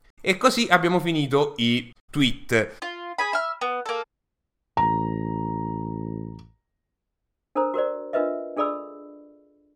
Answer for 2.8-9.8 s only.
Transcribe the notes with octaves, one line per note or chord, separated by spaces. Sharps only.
F4
G#4 G#5 B5
E5 F6
B3
A#3 A4
A1 A#5
D4 A4 A#4 C5 A#5
F#4 A#4 C5 D5
D4 F4 A#4 B4 D#5 E5
D4 G#4 A4 D5 B5 E6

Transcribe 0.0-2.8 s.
E così abbiamo finito i tweet.